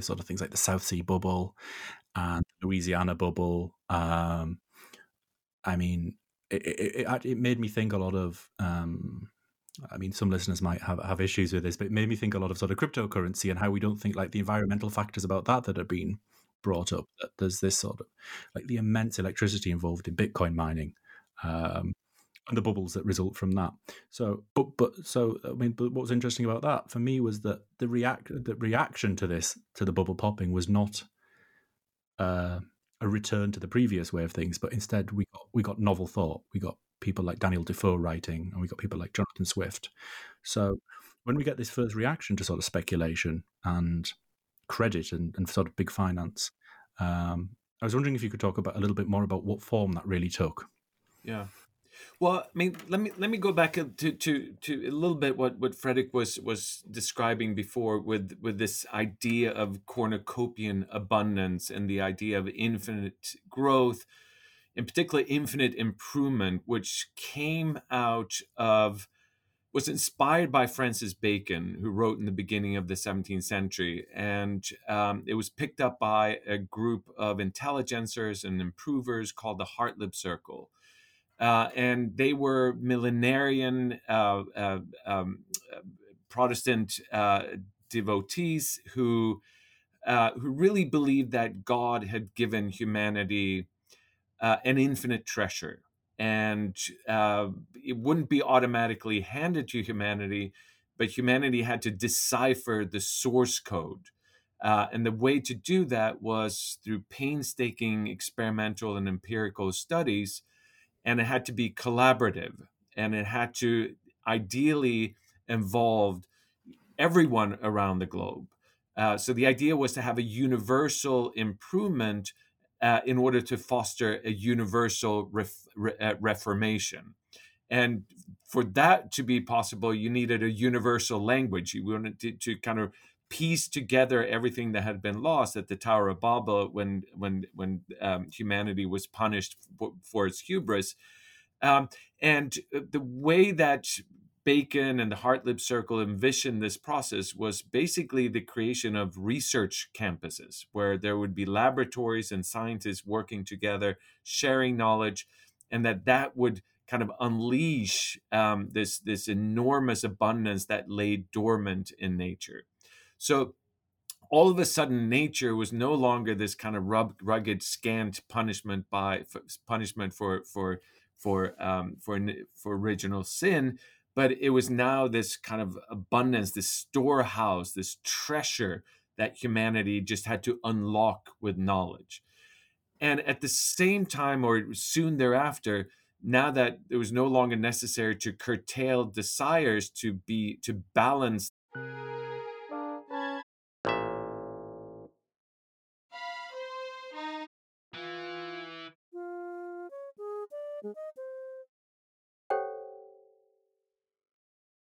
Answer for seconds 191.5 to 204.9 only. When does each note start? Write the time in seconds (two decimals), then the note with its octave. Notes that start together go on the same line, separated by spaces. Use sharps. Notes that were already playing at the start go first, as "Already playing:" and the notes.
191.75 C3 G#4 A#4 F#6
192.71 D4 D5 F5
193.11 C#4 B4 A5 B5 G#6
193.85 A1 A#2 E5
196.12 F5 B5
196.53 C5
197.14 D#4
197.94 E3 F4
199.13 F4
199.91 C#5
200.18 G#4
200.51 D5
200.83 G#3
200.95 D#5
201.17 C5
202.50 G4 A4 C5 C#5 F#5 G5